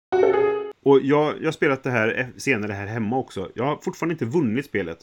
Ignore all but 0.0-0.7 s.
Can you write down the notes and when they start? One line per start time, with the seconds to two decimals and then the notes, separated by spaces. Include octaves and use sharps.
0.12 F#4
0.23 A4
0.33 G#4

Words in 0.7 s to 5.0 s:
och jag, har spelat det här e- senare här hemma också. Jag har fortfarande inte vunnit spelet